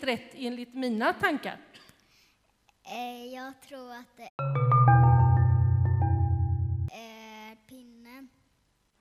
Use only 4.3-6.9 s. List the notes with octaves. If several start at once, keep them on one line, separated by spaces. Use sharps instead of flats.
C#3
B2
B2
E2
F#2
F#2
F#2
F#2
E2